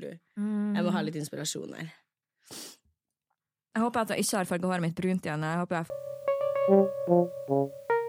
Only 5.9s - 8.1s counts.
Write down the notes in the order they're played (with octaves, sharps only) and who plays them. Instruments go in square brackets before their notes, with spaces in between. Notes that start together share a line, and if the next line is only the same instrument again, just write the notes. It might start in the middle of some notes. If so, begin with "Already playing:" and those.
Already playing: [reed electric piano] C#5 D5
C#5
D5
C#5
[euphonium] G3
F3
C#3
[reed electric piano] A#4